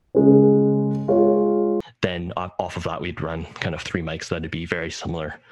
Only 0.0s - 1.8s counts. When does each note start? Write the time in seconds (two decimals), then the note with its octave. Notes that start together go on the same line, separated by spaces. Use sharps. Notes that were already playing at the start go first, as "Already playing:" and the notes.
0.15 C#3 G#3 C#4
1.08 G#3 F4 C#5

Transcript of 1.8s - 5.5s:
then off of that, we'd run kind of three mics that'd be very similar.